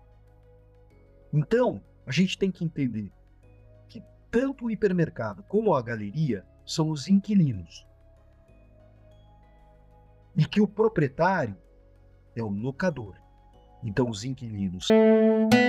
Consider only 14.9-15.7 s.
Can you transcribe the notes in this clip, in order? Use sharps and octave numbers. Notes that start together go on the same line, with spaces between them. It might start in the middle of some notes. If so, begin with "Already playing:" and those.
Already playing: A3
B3